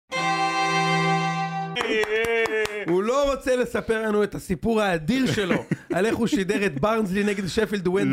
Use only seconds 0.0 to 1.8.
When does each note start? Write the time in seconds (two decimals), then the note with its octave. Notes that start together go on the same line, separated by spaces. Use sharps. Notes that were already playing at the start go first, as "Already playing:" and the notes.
0.12 E3 G4 C5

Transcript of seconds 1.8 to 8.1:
הוא לא רוצה לספר לנו את הסיפור האדיר שלו, על איך הוא שידר את ברנזלי נגד שפילד וונסדיי.